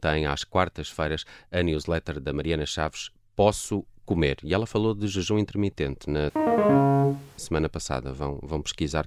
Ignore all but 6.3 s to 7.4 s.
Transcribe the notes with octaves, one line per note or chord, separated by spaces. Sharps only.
D#4
A#3
G#3
C#3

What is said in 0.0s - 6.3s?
tem às quartas-feiras a newsletter da Mariana Chaves Posso comer. E ela falou de jejum intermitente na